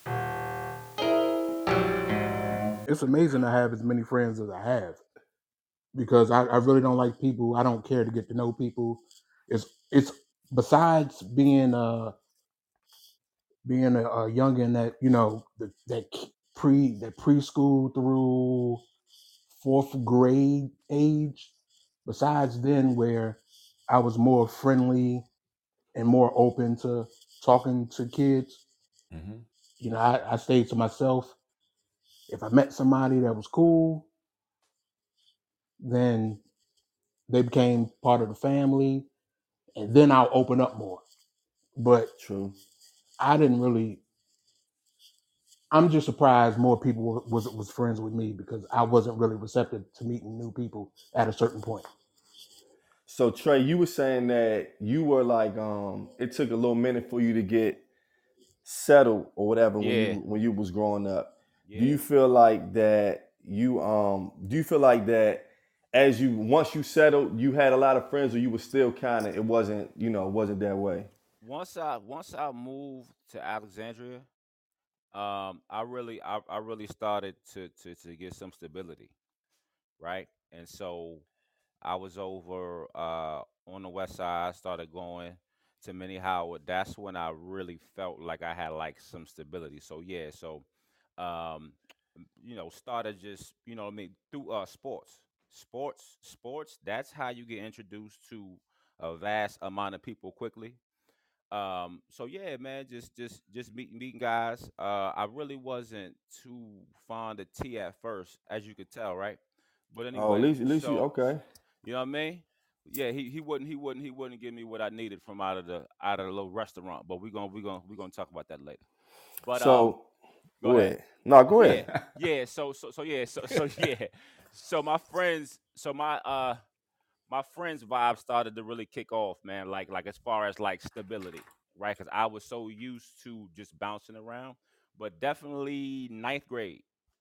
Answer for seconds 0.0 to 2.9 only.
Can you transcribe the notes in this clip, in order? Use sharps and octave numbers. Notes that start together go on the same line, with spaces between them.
D#1
E4 G#4 A#4 C5 D5 G7
A#1 F#3 G3 G4
G#2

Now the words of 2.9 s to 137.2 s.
It's amazing to have as many friends as I have because I, I really don't like people. I don't care to get to know people. It's it's besides being uh being a, a youngin that you know the, that pre that preschool through fourth grade age. Besides then, where I was more friendly and more open to talking to kids. hmm You know, I, I stayed to myself. If I met somebody that was cool, then they became part of the family, and then I'll open up more. But True. I didn't really. I'm just surprised more people were, was was friends with me because I wasn't really receptive to meeting new people at a certain point. So Trey, you were saying that you were like, um, it took a little minute for you to get settled or whatever when Yeah. you when you was growing up. Do Yeah. you feel like that you um do you feel like that as you once you settled, you had a lot of friends or you were still kind of it wasn't, you know, it wasn't that way? Once I once I moved to Alexandria, um, I really I, I really started to, to to get some stability, right? And so I was over uh on the west side, started going to Minnie Howard. That's when I really felt like I had like some stability. So yeah, so um you know, started just, you know I mean, through uh sports. Sports, sports, that's how you get introduced to a vast amount of people quickly um so yeah man just just just meeting meeting guys uh i really wasn't too fond of t at first as you could tell right but Oh, at anyway least at least you so okay. you know what i mean yeah he, he wouldn't he wouldn't he wouldn't give me what i needed from out of the out of the little restaurant but we're gonna we're gonna we're gonna talk about that later but um So go go ahead ahead. No, go yeah ahead. yeah so so so yeah so so yeah so my friends so my uh my friends' vibe started to really kick off, man. Like like as far as like stability, right? Because I was so used to just bouncing around. But definitely ninth grade.